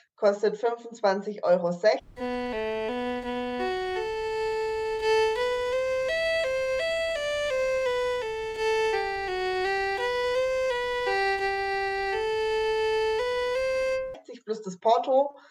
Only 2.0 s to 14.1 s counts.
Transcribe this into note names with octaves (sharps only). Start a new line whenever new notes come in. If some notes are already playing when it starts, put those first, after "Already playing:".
B3
A3
B3
B3
F#4
A4
A4
B4
C5
E5
C5
E5
D5
C5
B4
A4
A4
G4
F#4
G4
B4
C5
B4
G4
G4
A4
B4
C5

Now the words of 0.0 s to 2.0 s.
kostet 25,60 Euro